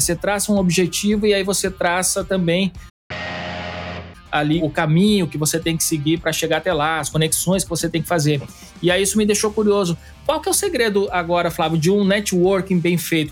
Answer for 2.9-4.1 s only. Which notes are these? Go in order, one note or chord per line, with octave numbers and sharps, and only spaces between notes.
F2 G#3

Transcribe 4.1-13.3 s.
ali o caminho que você tem que seguir para chegar até lá, as conexões que você tem que fazer. E aí isso me deixou curioso. Qual que é o segredo agora, Flávio, de um networking bem feito?